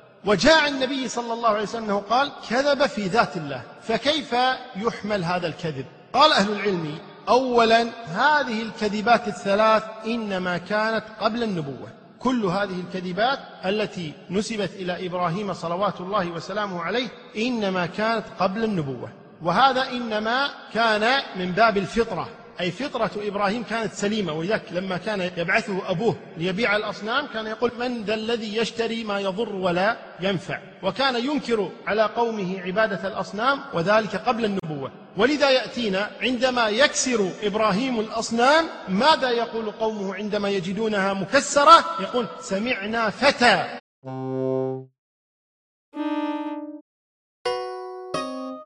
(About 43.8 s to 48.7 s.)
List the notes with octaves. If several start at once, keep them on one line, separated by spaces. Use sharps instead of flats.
C3
D4 D#4
F#4 B4
C4 C#5 D#5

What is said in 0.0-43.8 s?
وجاء النبي صلى الله عليه وسلم أنه قال كذب في ذات الله فكيف يحمل هذا الكذب؟ قال أهل العلم اولا هذه الكذبات الثلاث إنما كانت قبل النبوة. كل هذه الكذبات التي نسبت إلى إبراهيم صلوات الله وسلامه عليه إنما كانت قبل النبوة. وهذا إنما كان من باب الفطرة أي فطرة إبراهيم كانت سليمة ولذلك لما كان يبعثه أبوه ليبيع الأصنام كان يقول من ذا الذي يشتري ما يضر ولا ينفع؟ وكان ينكر على قومه عبادة الأصنام وذلك قبل النبوة. ولذا يأتينا عندما يكسر إبراهيم الأصنام ماذا يقول قومه عندما يجدونها مكسرة؟ يقول سمعنا فتى